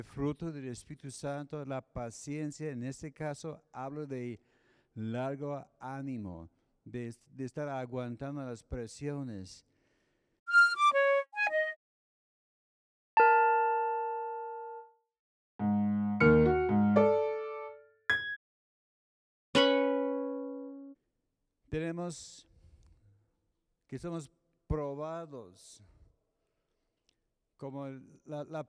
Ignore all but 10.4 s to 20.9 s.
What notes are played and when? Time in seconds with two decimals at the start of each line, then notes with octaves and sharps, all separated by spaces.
10.48 F6
10.76 D6
10.92 C#5
11.35 G#5
11.51 D#5
13.17 A#4 A5
15.59 G#2
16.20 D#2 D#3 F6 C#7
16.45 F#4
16.69 G#2
16.96 A4 D5
18.10 G#6
19.55 C#4 B4 B5 C#6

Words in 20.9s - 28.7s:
tenemos que somos probados. Como la, la,